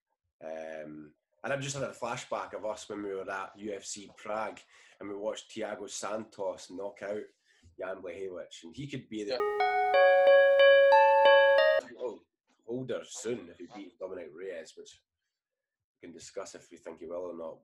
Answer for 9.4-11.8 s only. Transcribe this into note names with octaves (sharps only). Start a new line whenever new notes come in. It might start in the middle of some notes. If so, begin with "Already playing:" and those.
Already playing: G#4
F#5
C#5
C#5
C#5
A5
C#5
D#5